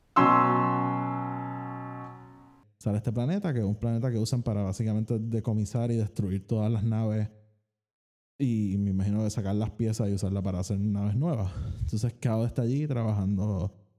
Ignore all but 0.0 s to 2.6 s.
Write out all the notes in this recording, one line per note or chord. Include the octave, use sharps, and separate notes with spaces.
B2 F#3 C#4 C6 E6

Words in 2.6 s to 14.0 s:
sale este planeta, que es un planeta que usan para básicamente decomisar y destruir todas las naves y me imagino de sacar las piezas y usarlas para hacer naves nuevas. Entonces Cao está allí trabajando